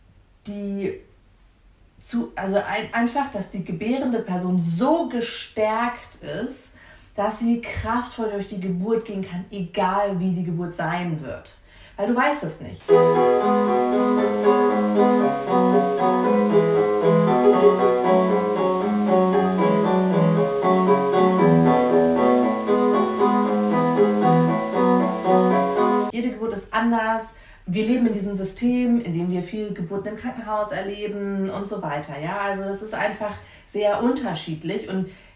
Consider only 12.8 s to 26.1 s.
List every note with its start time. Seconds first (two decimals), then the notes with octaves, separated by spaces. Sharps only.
12.89 E3 B3 G#4
13.14 B2 G#4
13.40 G#3 B3
13.67 B2
13.92 G#3 B3
14.18 G#2 A4
14.43 G#3 B3 C#5
14.69 G#2
14.95 G#3 B3
15.20 C#3
15.47 F#3 B3
15.72 C#3
15.97 F#3 B3 C#5
16.23 G#2 B4
16.50 E3 G#3
16.75 G#2
17.01 E3 G#3
17.26 B2 A4
17.44 G#4
17.52 F#3 A3 C#4
17.61 G#4
17.78 B2 F#4
18.04 F#3 A3 C#4 E4
18.29 G#2
18.56 F#3 C#4
18.81 G#2
19.06 F#3 C#4
19.33 F#2 G#4
19.58 E3 G#3 C#4 E4
19.84 F#2 D4
20.10 E3 G#3 C#4
20.36 C#3
20.62 F#3 A3 C#4
20.87 C#3 E4
21.12 F#3 A3 C#4 F#4
21.38 E2 E4
21.65 B2 A3 C#4
21.90 E2
22.16 B2 A3 C#4
22.42 A2
22.67 G#3 B3
22.93 A2 F#4
23.19 G#3 B3
23.45 G#2
23.70 E3 B3
23.96 G#2 G#4
24.21 E3 B3 F#4
24.48 A2
24.73 F#3 B3
25.00 A2
25.25 F#3 B3
25.50 C#3 E4
25.76 G#3 B3 F#4